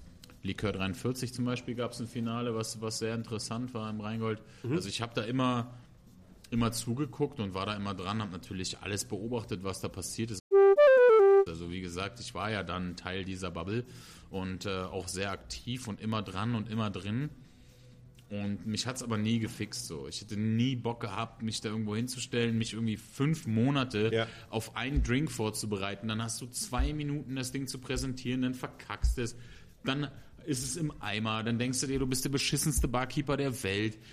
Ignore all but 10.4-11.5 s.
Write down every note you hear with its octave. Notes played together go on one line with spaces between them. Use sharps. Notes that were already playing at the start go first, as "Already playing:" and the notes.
G4
D5
C5
B4
A4
G4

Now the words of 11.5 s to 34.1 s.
Also wie gesagt, ich war ja dann Teil dieser Bubble und äh, auch sehr aktiv und immer dran und immer drin. Und mich hat's aber nie gefixt so. Ich hätte nie Bock gehabt, mich da irgendwo hinzustellen, mich irgendwie fünf Monate Ja. auf einen Drink vorzubereiten. Dann hast du zwei Minuten das Ding zu präsentieren, dann verkackst es. Dann ist es im Eimer. Dann denkst du dir, du bist der beschissenste Barkeeper der Welt.